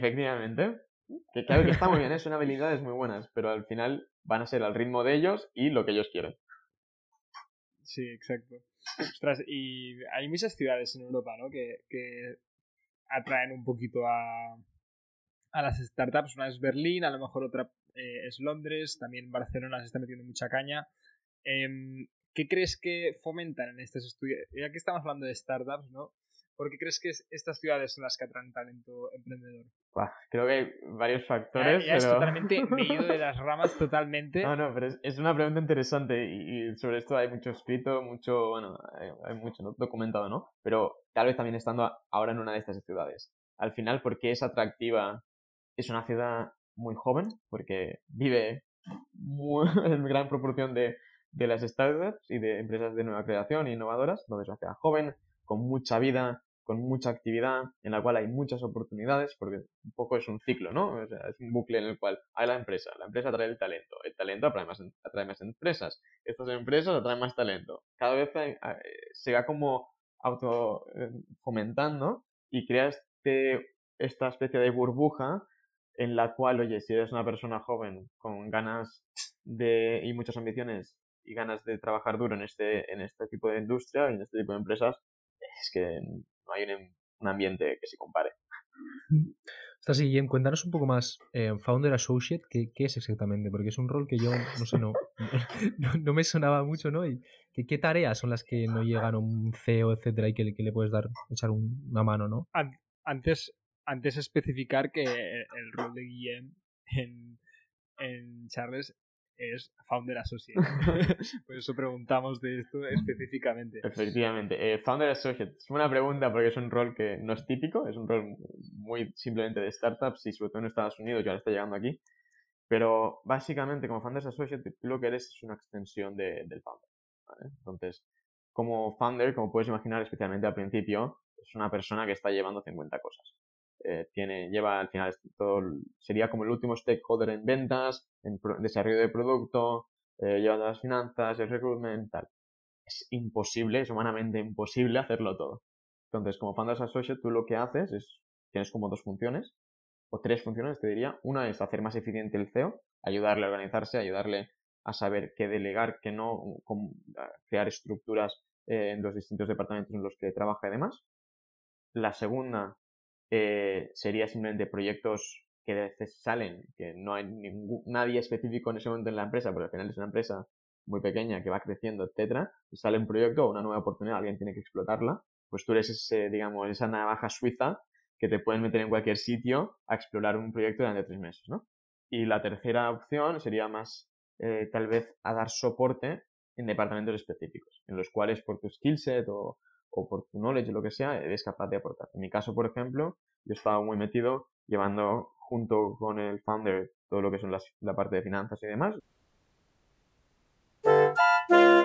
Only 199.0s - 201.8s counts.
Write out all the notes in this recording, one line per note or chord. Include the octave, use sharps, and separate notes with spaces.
G2 D3 A4
F5 A5 B5 F6
C#2 G#3 F4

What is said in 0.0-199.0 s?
Efectivamente. Que claro que está muy bien, ¿eh? son habilidades muy buenas, pero al final van a ser al ritmo de ellos y lo que ellos quieren. Sí, exacto. Ostras, y hay muchas ciudades en Europa, ¿no? Que, que atraen un poquito a, a las startups. Una es Berlín, a lo mejor otra eh, es Londres, también Barcelona se está metiendo mucha caña. Em, ¿Qué crees que fomentan en estos estudios? Ya que estamos hablando de startups, ¿no? ¿Por qué crees que estas ciudades son las que atraen talento emprendedor? creo que hay varios factores. Ya, totalmente, me he ido de las ramas totalmente. No, no, pero es, una pregunta interesante y, sobre esto hay mucho escrito, mucho, bueno, hay, mucho documentado, ¿no? Pero tal vez también estando ahora en una de estas ciudades. Al final, ¿por qué es atractiva? Es una ciudad muy joven, porque vive en gran proporción de, de las startups y de empresas de nueva creación e innovadoras, donde es una ciudad joven, con mucha vida, con mucha actividad, en la cual hay muchas oportunidades, porque un poco es un ciclo, ¿no? O sea, es un bucle en el cual hay la empresa, la empresa atrae el talento, el talento atrae más, atrae más empresas, estas empresas atraen más talento. Cada vez se va como auto eh, fomentando y crea este, esta especie de burbuja en la cual, oye, si eres una persona joven con ganas de y muchas ambiciones y ganas de trabajar duro en este, en este tipo de industria y en este tipo de empresas, es que no hay un, ambiente que se compare. Estás Guillem, cuéntanos un poco más, eh, Founder Associate, ¿qué, ¿qué, es exactamente? Porque es un rol que yo, no sé, no, no, me sonaba mucho, ¿no? Y ¿qué, tareas son las que no llegan a un CEO, etcétera, y que, le puedes dar, echar una mano, ¿no? Antes, antes especificar que el rol de Guillem en, en Charles es Founder Associate. Por eso preguntamos de esto específicamente. Efectivamente. Eh, Founder Associate es una pregunta porque es un rol que no es típico, es un rol muy simplemente de startups y sobre todo en Estados Unidos, ya está llegando aquí. Pero básicamente como Founder Associate tú lo que eres es una extensión de, del founder. Entonces, como founder, como puedes imaginar, especialmente al principio, es una persona que está llevando 50 cosas. Eh, tiene, lleva al final todo, sería como el último stakeholder en ventas, en desarrollo de producto, eh, llevando las finanzas, el recruitment, tal. Es imposible, es humanamente imposible hacerlo todo. Entonces, como Founders Associate, tú lo que haces es, tienes como dos funciones, o tres funciones, te diría. Una es hacer más eficiente el CEO, ayudarle a organizarse, ayudarle a saber qué delegar, qué no, crear estructuras eh, en los distintos departamentos en los que trabaja y demás. La segunda eh, sería simplemente proyectos que a veces salen, que no hay nadie específico en ese momento en la empresa, pero al final es una empresa muy pequeña que va creciendo, etcétera, y sale un proyecto o una nueva oportunidad, alguien tiene que explotarla, pues tú eres ese, digamos, esa navaja suiza que te pueden meter en cualquier sitio a explorar un proyecto durante tres meses, ¿no? Y la tercera opción sería más, eh, tal vez, a dar soporte en departamentos específicos, en los cuales por tu skillset o, o por tu knowledge o lo que sea, eres capaz de aportar. En mi caso, por ejemplo, yo estaba muy metido llevando junto con el founder todo lo que son las, la parte de finanzas y demás.